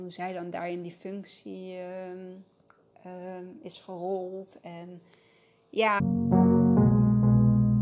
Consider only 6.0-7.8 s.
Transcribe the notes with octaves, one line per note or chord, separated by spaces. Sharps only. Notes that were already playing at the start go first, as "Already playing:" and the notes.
Already playing: F#2 C#3 F#3 A#3
F#2 C#3 F#3 A#3
C2 B2 G#3
C2 B2 G#3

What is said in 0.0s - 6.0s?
hoe zij dan daarin die functie um, um, is gerold. En ja,